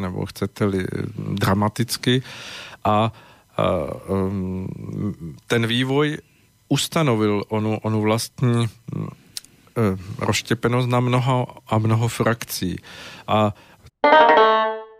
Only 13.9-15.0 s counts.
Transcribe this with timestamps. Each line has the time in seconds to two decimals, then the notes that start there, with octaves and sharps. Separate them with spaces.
14.04 D4
14.12 D#4
14.20 A#3
14.29 D#3
14.37 A3